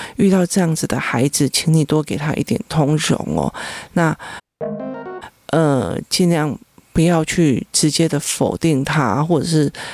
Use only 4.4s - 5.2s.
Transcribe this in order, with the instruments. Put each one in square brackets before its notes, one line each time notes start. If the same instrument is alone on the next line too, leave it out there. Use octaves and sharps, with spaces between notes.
[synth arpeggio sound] D#3 G#3 A3
[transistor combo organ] C4
A#4
F#4